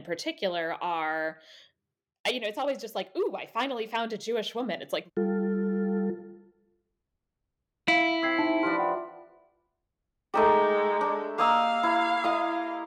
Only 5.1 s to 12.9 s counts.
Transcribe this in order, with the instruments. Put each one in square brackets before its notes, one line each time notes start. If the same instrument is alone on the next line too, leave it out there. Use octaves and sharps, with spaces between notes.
[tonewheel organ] G3 F4 A4
[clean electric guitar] E4 [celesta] F5
[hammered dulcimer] C3 [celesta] E6 G#6 C7
[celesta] D#4 E5 A5
[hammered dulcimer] E3 F3 D4 [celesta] G4 C6 F6
[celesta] F#5 G5
[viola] G#3 [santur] A3 D#4 G4
[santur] D4
[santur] A#3 D#5 E6 [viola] F5
[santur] E4
E4 D#5 D#6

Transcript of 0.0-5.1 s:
particular are you know, it's always just like, "Ooh, I finally found a Jewish woman." It's like